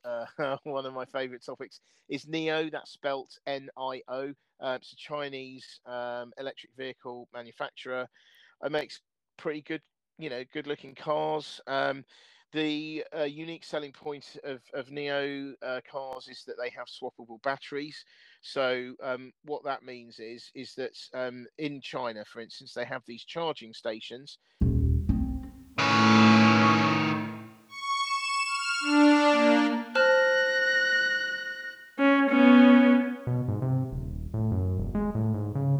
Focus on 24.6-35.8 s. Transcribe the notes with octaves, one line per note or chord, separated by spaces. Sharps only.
D#1
C4
A2 D#3 C#4 B4
C#6
E7
F6
D4
A#3
C5 A5 F6 F#6 A#6
C#4
B3 C#4
B2
G#2
C3
D#1
A2
F#2
E1
G#3
A2
G#2
C#3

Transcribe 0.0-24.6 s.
Uh, one of my favourite topics is Neo. That's spelt N I O. Uh, it's a Chinese um, electric vehicle manufacturer. It makes pretty good, you know, good looking cars. Um, the uh, unique selling point of, of NIO uh, cars is that they have swappable batteries. So um, what that means is is that um, in China, for instance, they have these charging stations